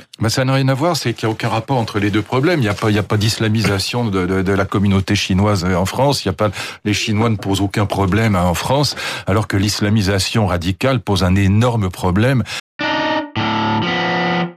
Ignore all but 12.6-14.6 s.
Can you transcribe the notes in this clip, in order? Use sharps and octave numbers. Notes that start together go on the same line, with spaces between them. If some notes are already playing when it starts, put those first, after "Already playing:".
D4 D#4
A2 D3
F3 B3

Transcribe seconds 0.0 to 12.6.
Ben, ça n'a rien à voir, c'est qu'il n'y a aucun rapport entre les deux problèmes. Il n'y a pas, il y a pas d'islamisation de, de, de la communauté chinoise en France. Il y a pas, les Chinois ne posent aucun problème hein, en France, alors que l'islamisation radicale pose un énorme problème